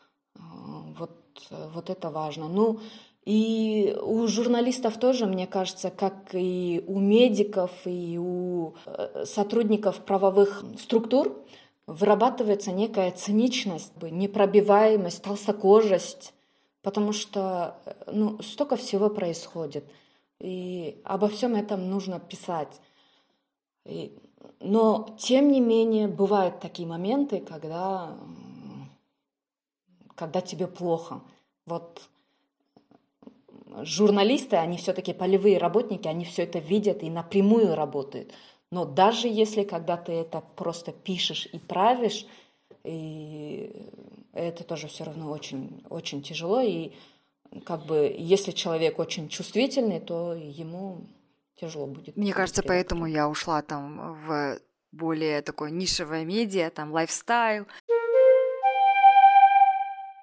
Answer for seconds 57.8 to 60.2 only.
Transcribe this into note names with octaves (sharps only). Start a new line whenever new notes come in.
A#4
C5
G5